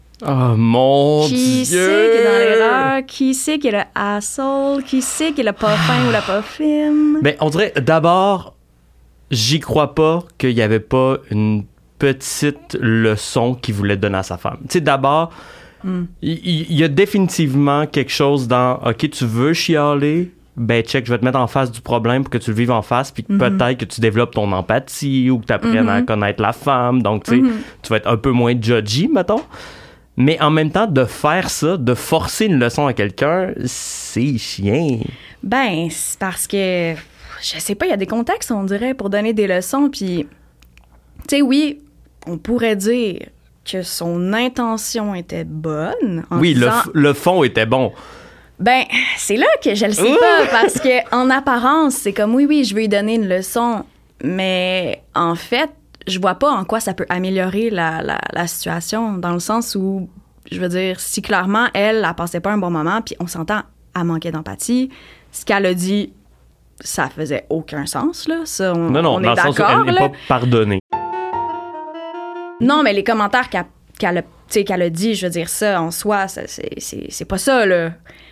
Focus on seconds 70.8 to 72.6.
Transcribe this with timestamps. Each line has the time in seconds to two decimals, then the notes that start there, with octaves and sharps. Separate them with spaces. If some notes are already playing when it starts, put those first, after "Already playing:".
70.91 F4 A5
71.12 F#4
71.32 F4 A#5
71.48 E4
71.53 F4
71.73 D#4
71.86 D#4
71.93 E4
72.14 F4
72.35 F4